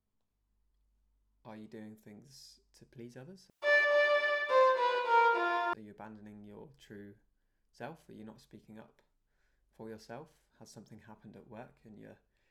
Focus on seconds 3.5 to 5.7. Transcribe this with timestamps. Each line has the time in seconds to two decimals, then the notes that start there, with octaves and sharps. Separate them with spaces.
3.63 D5
3.92 D5
4.50 C5
4.78 B4
5.07 A#4
5.36 F4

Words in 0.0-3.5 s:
are you doing things to please others?